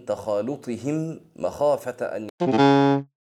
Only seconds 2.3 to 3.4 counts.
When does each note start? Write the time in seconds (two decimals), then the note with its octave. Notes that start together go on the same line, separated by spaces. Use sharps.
2.41 F3
2.46 C3
2.52 A2
2.58 C#3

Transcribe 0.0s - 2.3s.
تخالطهم مخافة أن